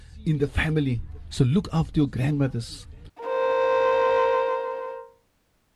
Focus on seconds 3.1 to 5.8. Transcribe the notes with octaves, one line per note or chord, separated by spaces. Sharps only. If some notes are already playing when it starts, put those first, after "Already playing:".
A#4 C5